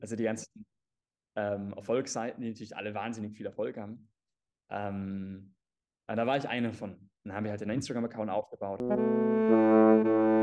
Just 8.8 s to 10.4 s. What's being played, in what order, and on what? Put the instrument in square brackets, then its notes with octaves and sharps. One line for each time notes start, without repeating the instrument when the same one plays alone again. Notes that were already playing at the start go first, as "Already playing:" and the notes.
Already playing: [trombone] B2
[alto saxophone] G#3
A3
[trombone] A2
[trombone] A2 [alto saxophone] A3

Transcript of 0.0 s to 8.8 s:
Also die ganzen ähm, Erfolgsseiten, die natürlich alle wahnsinnig viel Erfolg haben. Ähm, da war ich einer von. Dann haben wir halt einen Instagram-Account aufgebaut.